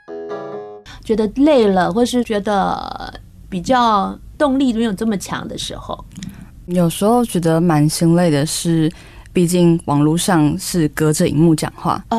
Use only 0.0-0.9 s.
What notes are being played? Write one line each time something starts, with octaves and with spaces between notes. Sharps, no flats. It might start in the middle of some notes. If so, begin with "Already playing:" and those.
Already playing: G#5
E2
C#3 E3 G3 C#4
G#2